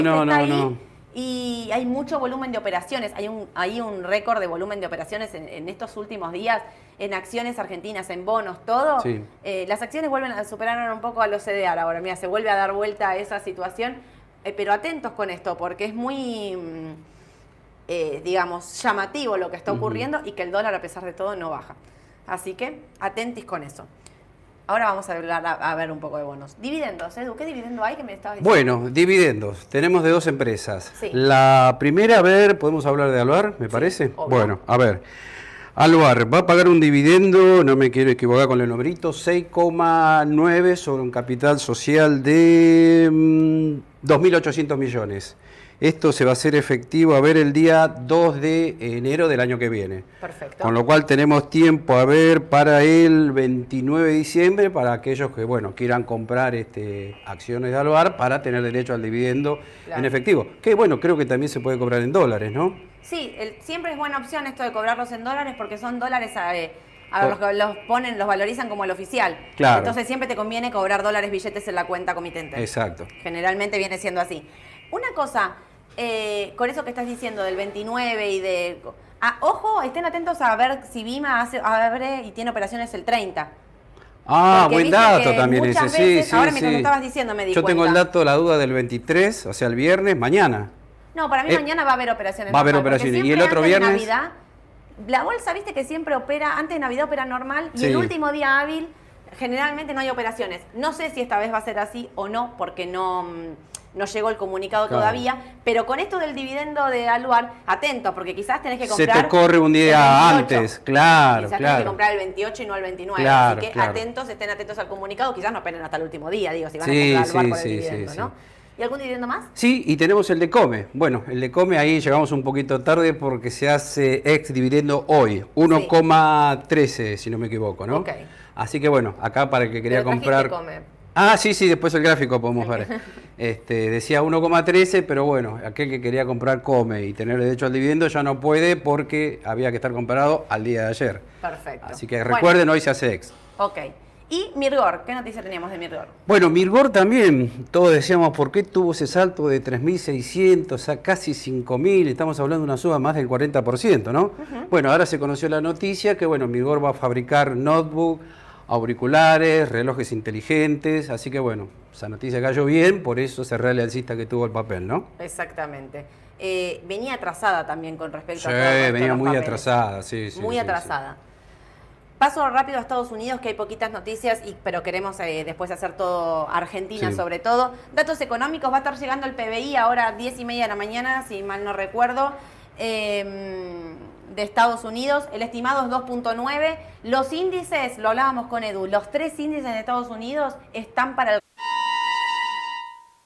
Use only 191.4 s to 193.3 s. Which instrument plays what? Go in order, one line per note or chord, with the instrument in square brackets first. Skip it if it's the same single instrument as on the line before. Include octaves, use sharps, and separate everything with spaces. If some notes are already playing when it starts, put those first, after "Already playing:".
[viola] A#5 B5